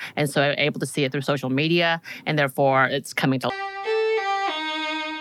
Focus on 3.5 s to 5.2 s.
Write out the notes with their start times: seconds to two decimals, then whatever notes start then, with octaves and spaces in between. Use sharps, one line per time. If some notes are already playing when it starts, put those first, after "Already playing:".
Already playing: G4
3.84 A4
4.17 G4
4.49 D#4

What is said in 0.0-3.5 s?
and so able to see it through social media, and therefore it's coming to